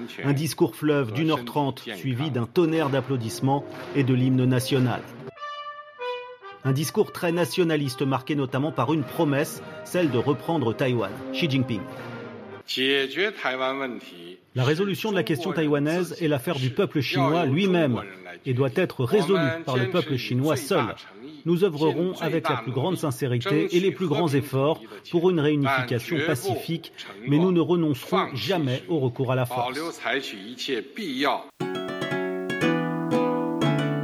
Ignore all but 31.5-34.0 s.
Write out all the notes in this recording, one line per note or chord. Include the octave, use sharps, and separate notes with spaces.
F#3 C#4 F#5
E5
D5
C#5 E5
F#3 C#4
C#5
E3 B3 D4 B4 D5
E3 B3 D4
D3 A3 C#4 C#5 E5
D5 F#5